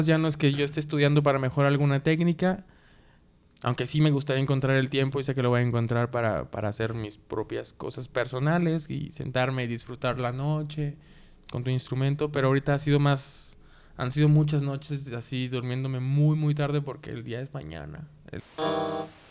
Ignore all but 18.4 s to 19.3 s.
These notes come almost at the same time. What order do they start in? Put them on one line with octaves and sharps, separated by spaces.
D#3 E3 G2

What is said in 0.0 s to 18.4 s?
Ya no es que yo esté estudiando para mejorar alguna técnica. Aunque sí me gustaría encontrar el tiempo y sé que lo voy a encontrar para, para hacer mis propias cosas personales y sentarme y disfrutar la noche con tu instrumento. Pero ahorita ha sido más han sido muchas noches así durmiéndome muy, muy tarde porque el día es mañana.